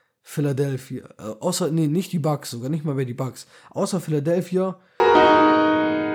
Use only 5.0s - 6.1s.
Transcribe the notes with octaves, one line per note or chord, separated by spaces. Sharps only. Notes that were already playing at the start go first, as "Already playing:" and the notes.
Already playing: F#4 G#4 A#4 B4
D#4 F#4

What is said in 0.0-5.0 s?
Philadelphia, äh, außer nee, nicht die Bucks, sogar nicht mal mehr die Bucks, außer Philadelphia